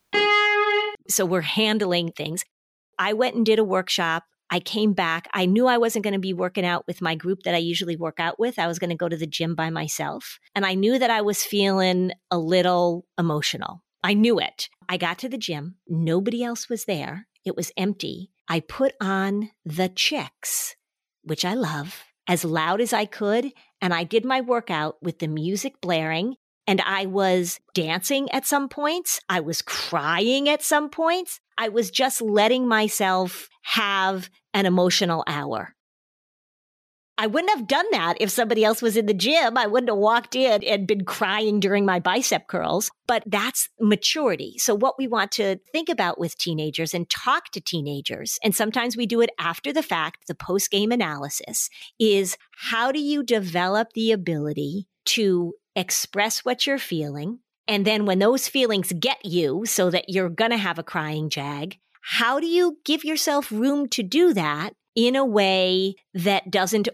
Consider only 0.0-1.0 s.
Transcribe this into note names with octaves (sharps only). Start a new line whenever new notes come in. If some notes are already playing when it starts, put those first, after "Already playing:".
G#4